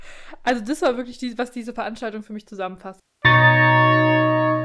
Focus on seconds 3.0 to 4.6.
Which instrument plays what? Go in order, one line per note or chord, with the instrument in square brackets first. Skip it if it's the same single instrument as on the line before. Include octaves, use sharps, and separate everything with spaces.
[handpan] B2 [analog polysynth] D#4 [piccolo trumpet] C#5 [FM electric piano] C#6 A6 A#6